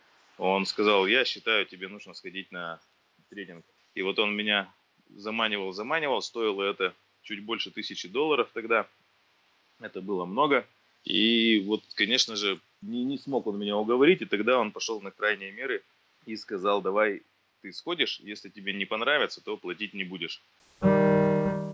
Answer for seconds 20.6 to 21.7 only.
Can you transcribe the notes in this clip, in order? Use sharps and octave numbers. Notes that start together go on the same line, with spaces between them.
D#3 G3